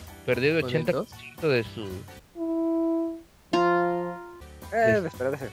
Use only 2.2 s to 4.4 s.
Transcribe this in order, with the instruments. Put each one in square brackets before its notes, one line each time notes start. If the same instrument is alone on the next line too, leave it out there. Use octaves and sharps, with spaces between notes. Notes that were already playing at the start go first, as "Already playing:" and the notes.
[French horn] E4
[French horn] F3 [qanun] F4 A#5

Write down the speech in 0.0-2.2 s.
Perdió el 80% de su